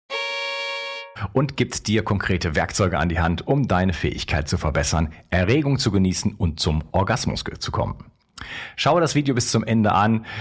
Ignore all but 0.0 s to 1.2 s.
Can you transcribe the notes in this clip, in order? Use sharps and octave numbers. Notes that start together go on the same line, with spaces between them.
A#4 C#5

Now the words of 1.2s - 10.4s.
und gibt dir konkrete Werkzeuge an die Hand, um deine Fähigkeit zu verbessern, Erregung zu genießen und zum Orgasmus zu kommen. Schaue das Video bis zum Ende an,